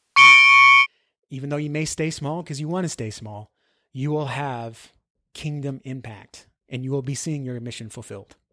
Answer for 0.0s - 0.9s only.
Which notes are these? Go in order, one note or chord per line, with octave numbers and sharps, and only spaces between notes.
C#6 C#7 D7 G7